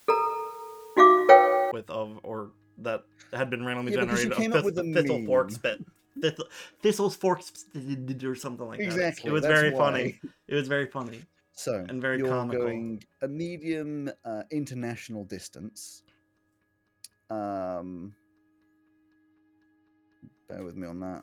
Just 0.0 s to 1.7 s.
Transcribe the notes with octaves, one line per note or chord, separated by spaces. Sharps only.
A4 A#4 A#5
D#4 F#4 E5 F5 D6
A#4 B4 C#5 F5 G5